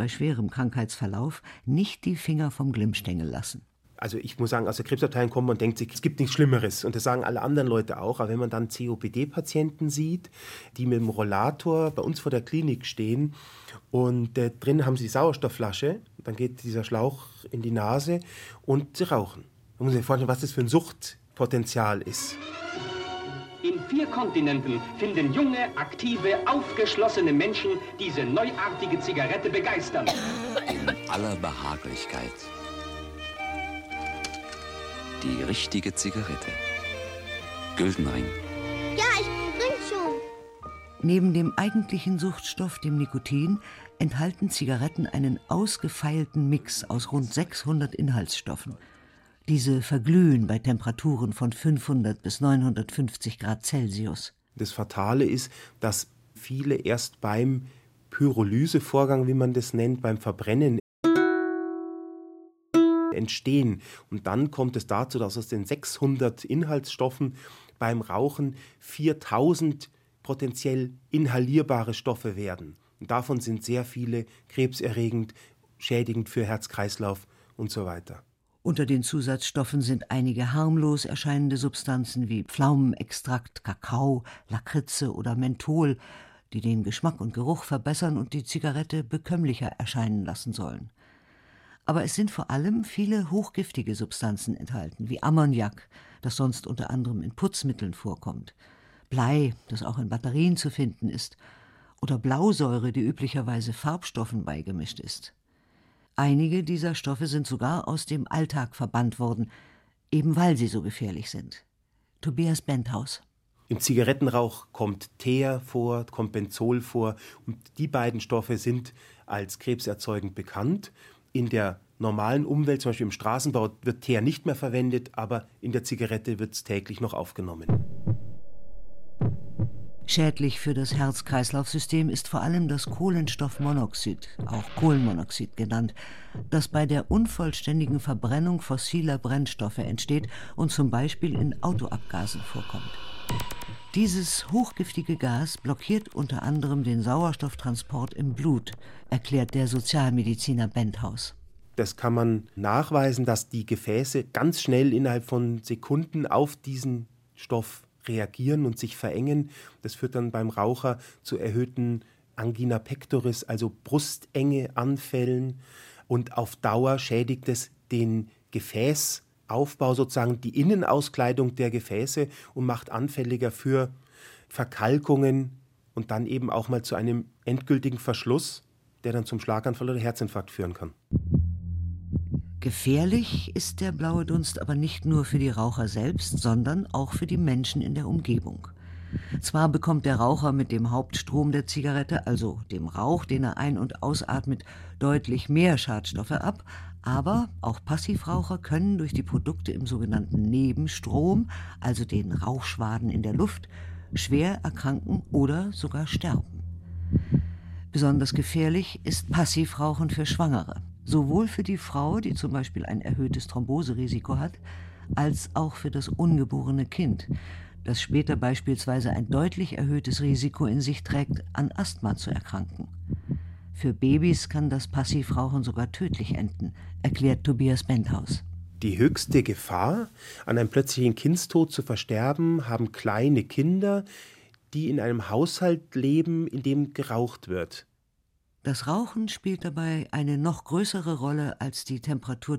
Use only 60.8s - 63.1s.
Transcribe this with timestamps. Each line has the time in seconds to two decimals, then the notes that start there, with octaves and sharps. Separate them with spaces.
61.04 E4
61.16 F#4
62.74 E4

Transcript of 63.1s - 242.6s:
entstehen. Und dann kommt es dazu, dass aus den 600 Inhaltsstoffen beim Rauchen 4000 potenziell inhalierbare Stoffe werden. Und davon sind sehr viele krebserregend, schädigend für Herz-Kreislauf und so weiter. Unter den Zusatzstoffen sind einige harmlos erscheinende Substanzen wie Pflaumenextrakt, Kakao, Lakritze oder Menthol, die den Geschmack und Geruch verbessern und die Zigarette bekömmlicher erscheinen lassen sollen. Aber es sind vor allem viele hochgiftige Substanzen enthalten, wie Ammoniak, das sonst unter anderem in Putzmitteln vorkommt, Blei, das auch in Batterien zu finden ist, oder Blausäure, die üblicherweise Farbstoffen beigemischt ist. Einige dieser Stoffe sind sogar aus dem Alltag verbannt worden, eben weil sie so gefährlich sind. Tobias Benthaus im Zigarettenrauch kommt Teer vor, kommt Benzol vor und die beiden Stoffe sind als krebserzeugend bekannt. In der normalen Umwelt, zum Beispiel im Straßenbau, wird Teer nicht mehr verwendet, aber in der Zigarette wird es täglich noch aufgenommen. Schädlich für das Herz-Kreislauf-System ist vor allem das Kohlenstoffmonoxid, auch Kohlenmonoxid genannt, das bei der unvollständigen Verbrennung fossiler Brennstoffe entsteht und zum Beispiel in Autoabgasen vorkommt. Dieses hochgiftige Gas blockiert unter anderem den Sauerstofftransport im Blut, erklärt der Sozialmediziner Benthaus. Das kann man nachweisen, dass die Gefäße ganz schnell innerhalb von Sekunden auf diesen Stoff reagieren und sich verengen. Das führt dann beim Raucher zu erhöhten Angina pectoris, also Brustenge Anfällen. Und auf Dauer schädigt es den Gefäß Aufbau sozusagen die Innenauskleidung der Gefäße und macht anfälliger für Verkalkungen und dann eben auch mal zu einem endgültigen Verschluss, der dann zum Schlaganfall oder Herzinfarkt führen kann. Gefährlich ist der blaue Dunst aber nicht nur für die Raucher selbst, sondern auch für die Menschen in der Umgebung. Zwar bekommt der Raucher mit dem Hauptstrom der Zigarette, also dem Rauch, den er ein- und ausatmet, deutlich mehr Schadstoffe ab, aber auch Passivraucher können durch die Produkte im sogenannten Nebenstrom, also den Rauchschwaden in der Luft, schwer erkranken oder sogar sterben. Besonders gefährlich ist Passivrauchen für Schwangere, sowohl für die Frau, die zum Beispiel ein erhöhtes Thromboserisiko hat, als auch für das ungeborene Kind, das später beispielsweise ein deutlich erhöhtes Risiko in sich trägt, an Asthma zu erkranken. Für Babys kann das Passivrauchen sogar tödlich enden, erklärt Tobias Benthaus. Die höchste Gefahr, an einem plötzlichen Kindstod zu versterben, haben kleine Kinder, die in einem Haushalt leben, in dem geraucht wird. Das Rauchen spielt dabei eine noch größere Rolle als die Temperatur